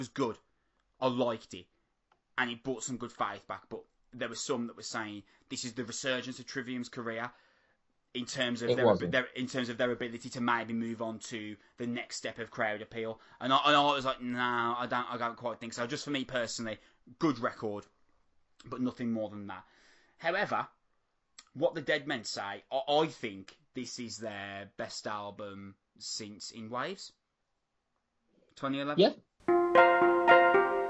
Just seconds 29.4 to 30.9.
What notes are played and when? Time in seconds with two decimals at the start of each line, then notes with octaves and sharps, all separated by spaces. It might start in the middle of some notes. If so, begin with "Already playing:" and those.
29.48 F4
29.75 C5 F5 A#5
30.02 F4
30.28 C5 F5 A#5
30.54 G4